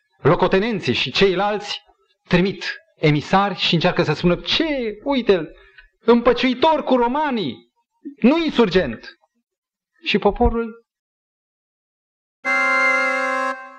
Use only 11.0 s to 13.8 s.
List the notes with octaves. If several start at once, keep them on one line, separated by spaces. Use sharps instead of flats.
C4 C5 C#5 F6 C7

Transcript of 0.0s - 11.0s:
locotenenții și ceilalți trimit emisari și încearcă să spună ce, uite-l, împăciuitor cu romanii, nu insurgent. Și poporul